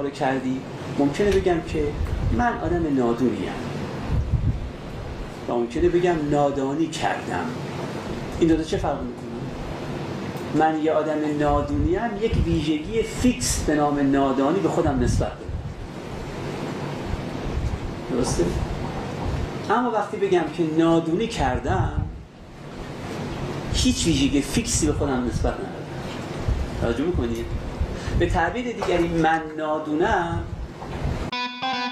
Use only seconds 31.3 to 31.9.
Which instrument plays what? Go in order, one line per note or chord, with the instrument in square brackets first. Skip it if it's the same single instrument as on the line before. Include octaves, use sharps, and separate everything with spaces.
[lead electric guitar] B3
C4
B3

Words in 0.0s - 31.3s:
رو کردی؟ ممکنه بگم که من آدم نادونیم. و ممکنه بگم نادانی کردم. این دو چه فرق می‌کنه؟ من یه آدم نادونیم یک ویژگی فیکس به نام نادانی به خودم نسبت بدم درسته؟ اما وقتی بگم که نادونی کردم هیچ ویژگی فیکسی به خودم نسبت توجه می‌کنید به تعبیر دیگری من نادونم